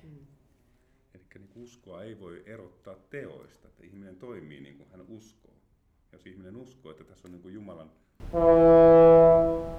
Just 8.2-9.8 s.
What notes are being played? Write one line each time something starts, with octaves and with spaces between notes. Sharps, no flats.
E3